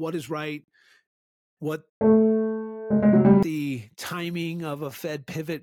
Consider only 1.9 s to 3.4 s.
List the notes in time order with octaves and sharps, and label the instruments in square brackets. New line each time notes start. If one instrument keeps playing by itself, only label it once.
[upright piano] A3
G#3
G#3
F#3
G3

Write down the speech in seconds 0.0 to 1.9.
what is right, what